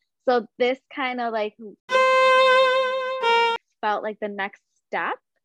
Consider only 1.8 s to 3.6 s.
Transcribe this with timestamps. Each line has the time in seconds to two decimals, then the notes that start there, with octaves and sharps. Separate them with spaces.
1.90 C5
3.23 A#4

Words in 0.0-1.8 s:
So this kind of like